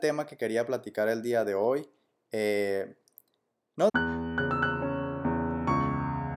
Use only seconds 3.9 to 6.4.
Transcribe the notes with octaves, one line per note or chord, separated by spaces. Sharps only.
E2 F#6
C#3 F#6
E6
F#6
C#4
E2
C#2 C#6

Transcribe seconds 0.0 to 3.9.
tema que quería platicar el día de hoy. Eh, no